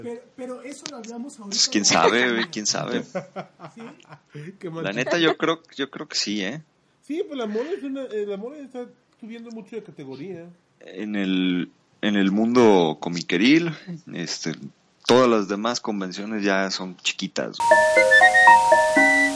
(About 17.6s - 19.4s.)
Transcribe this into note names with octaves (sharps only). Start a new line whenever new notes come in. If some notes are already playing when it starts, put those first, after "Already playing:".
Already playing: A#5
D#5
C5 C7
A6
F#5 A#6
A#6
A#5
D#5
C#4 B6